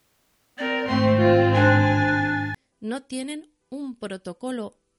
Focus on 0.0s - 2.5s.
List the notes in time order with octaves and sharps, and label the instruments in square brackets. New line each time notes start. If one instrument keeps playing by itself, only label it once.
[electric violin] C4 A#4 [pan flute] D5
[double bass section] G#1 [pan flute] A3 [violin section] C4 [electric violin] C6
[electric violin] F4
[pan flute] D4 [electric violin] G#5 A6